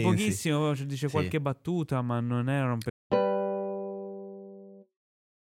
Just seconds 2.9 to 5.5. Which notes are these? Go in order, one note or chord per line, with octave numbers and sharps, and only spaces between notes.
G3 B4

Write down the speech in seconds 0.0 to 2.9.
pochissimo, dice Sì. qualche battuta, ma non era un personaggio.